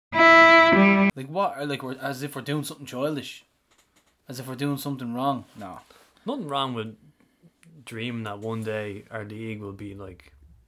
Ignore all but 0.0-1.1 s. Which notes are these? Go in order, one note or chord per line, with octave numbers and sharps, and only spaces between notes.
E4
G3